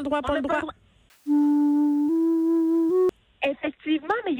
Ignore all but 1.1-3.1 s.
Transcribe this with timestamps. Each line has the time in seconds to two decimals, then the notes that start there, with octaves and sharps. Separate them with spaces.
1.27 D4
2.09 E4
2.90 F#4